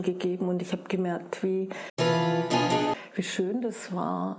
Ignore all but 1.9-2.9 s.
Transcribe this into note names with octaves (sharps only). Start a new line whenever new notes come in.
E3 F3 F4 B4
B2 F3 D4 D#4 F4 G#5
D4 D#4 G#4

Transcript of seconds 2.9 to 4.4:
wie schön das war.